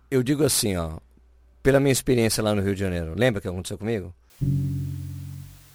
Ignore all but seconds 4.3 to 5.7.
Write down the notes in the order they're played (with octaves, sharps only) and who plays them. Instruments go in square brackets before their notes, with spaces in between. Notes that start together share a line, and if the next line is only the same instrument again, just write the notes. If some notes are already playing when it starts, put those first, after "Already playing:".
[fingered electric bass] F#1 C#3 F#3 D4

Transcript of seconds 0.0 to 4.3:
Eu digo assim, ó, pela minha experiência lá no Rio de Janeiro. Lembra que aconteceu comigo?